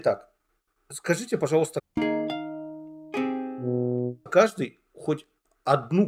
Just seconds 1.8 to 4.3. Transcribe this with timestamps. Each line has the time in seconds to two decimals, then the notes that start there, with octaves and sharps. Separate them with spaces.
1.97 A#3 D#4 G#4
2.30 F5
3.14 C4 G4 G#4
3.60 B2